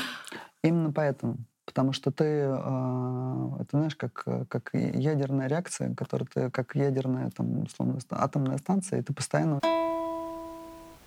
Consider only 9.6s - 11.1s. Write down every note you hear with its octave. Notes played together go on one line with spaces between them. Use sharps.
E4